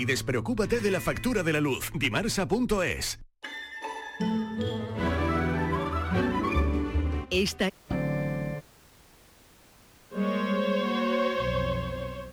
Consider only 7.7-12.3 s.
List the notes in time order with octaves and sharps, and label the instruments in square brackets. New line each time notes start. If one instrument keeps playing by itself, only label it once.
[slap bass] A1 F#3 C4 [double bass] D3 [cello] C5 D5
[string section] G3 G#3 A#3 [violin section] C5 C#5
[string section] A#3 F#4
B1 F2 B2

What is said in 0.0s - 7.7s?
y despreocúpate de la factura de la luz. Dimarsa.es. Esta